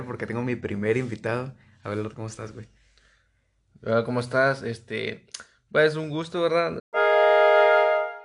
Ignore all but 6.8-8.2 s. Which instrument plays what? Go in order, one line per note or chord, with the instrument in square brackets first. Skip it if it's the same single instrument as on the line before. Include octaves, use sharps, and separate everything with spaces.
[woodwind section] G#4 A#4 F5 [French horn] D#5